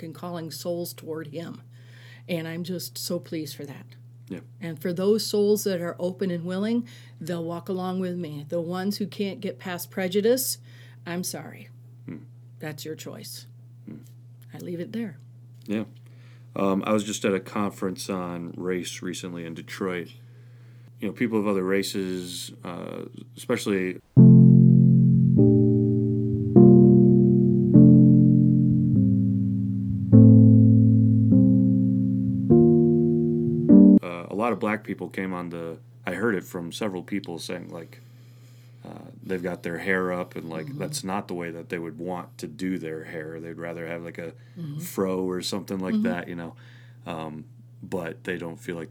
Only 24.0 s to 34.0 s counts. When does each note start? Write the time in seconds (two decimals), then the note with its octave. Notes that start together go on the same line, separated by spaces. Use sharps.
24.17 C3 F3 A3
25.37 A#2 A3 D4 G4
26.56 C3 G3 A#3 F4
27.74 C3 F3 A3 D4
28.93 A2 G3 C4
30.12 A2 A3 C4
31.32 A#2 G3 C4
32.50 D#3 A#3 F4
33.69 G3 A#3 D4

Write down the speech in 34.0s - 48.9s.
uh, a lot of black people, came on the. I heard it from several people saying like uh, they've got their hair up and like that's not the way that they would want to do their hair. They'd rather have like a fro or something like that, you know. Um, but they don't feel like